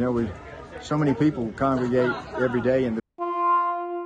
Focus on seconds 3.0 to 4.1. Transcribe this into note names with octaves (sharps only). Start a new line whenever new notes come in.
F4